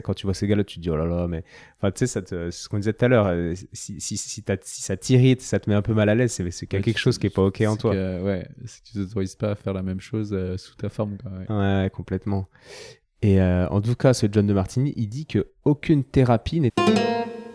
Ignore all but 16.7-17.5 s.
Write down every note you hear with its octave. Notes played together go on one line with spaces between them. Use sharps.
F4
A3
A#3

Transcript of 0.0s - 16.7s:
quand tu vois ces gars-là, tu te dis oh là là, mais enfin, tu sais, c'est ce qu'on disait tout à l'heure. euh, Si, si, si, t'as- si ça t'irrite, ça te met un peu mal à l'aise, c'est qu'il y a Ouais, quelque chose qui est pas ok en toi. que, ouais, c'est que tu t'autorises pas à faire la même chose euh, sous ta forme. Quoi, ouais. Ouais, complètement. Et euh, en tout cas, ce John de Martini, il dit que aucune thérapie n'est